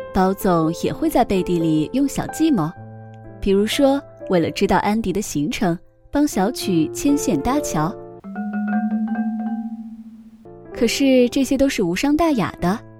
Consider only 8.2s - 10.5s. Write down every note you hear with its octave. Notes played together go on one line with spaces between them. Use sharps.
G3
G#3
G#3
G#3
A3
A3
A#3
A3
A3
A#3